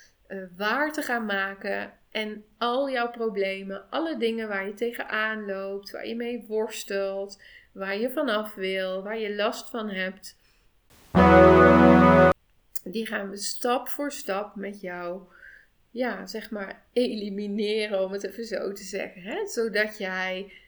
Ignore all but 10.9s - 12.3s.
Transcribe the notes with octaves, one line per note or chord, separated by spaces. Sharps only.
E2 F#3 B3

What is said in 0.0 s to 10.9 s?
uh, waar te gaan maken. En al jouw problemen, alle dingen waar je tegenaan loopt, waar je mee worstelt, waar je vanaf wil, waar je last van hebt,